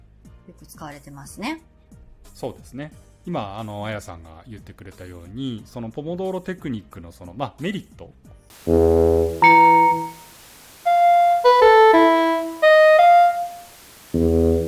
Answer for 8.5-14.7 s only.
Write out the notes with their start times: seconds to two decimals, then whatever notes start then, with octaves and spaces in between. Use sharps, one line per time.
8.67 E2
9.42 E3 A#5 C#7
10.87 F5
11.45 B4
11.62 A4
11.93 E4
12.63 D#5
12.99 F5
14.14 E2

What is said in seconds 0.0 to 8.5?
よく使われてますね。そうですね。今、あの、あやさんが言ってくれたように、そのポモドーロテクニックのその、まあ、メリット、